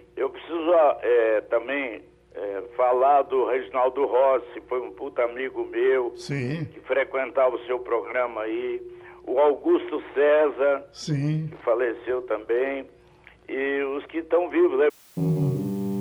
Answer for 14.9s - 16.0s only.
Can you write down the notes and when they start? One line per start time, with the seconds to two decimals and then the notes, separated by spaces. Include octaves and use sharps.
15.17 F#2 E3
15.26 D#3
15.36 F#2 D3
15.45 C3
15.54 G2 B2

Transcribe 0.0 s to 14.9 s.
eu preciso é, também é, falar do Reginaldo Rossi, foi um puta amigo meu, Sim, que frequentava o seu programa aí. O Augusto César, sim. que faleceu também. E os que estão vivos, né?